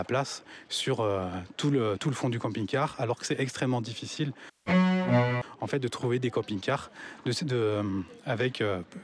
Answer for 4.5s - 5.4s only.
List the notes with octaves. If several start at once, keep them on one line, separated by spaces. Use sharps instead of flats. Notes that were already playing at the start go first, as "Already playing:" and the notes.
F#3
B2